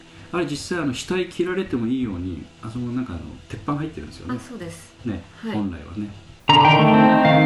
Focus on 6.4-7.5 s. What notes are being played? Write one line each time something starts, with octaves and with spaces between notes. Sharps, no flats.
D3 A#5
D#3 G5
A3
C4
D#4
D#3 F5